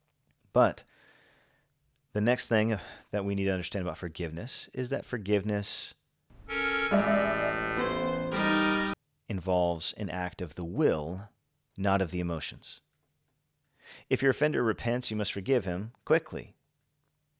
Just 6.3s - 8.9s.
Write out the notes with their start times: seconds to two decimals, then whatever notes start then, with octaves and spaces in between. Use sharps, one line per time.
6.48 C#4 A4 A#4
6.91 A1 A2 G#3 D5 E5
7.77 B3 C5
8.31 G3 D#4 A#4